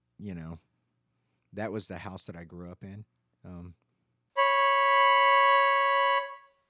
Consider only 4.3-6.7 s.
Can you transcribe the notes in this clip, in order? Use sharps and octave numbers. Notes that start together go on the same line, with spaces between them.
C#5 B5